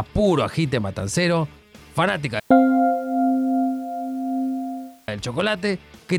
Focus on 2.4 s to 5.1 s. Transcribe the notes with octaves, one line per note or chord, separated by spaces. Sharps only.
C4 F5